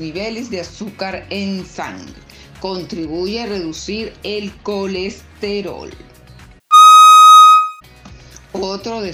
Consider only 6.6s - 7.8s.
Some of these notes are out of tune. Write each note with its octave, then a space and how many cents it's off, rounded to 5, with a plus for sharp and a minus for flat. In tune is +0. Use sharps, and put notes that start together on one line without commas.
D#6 +20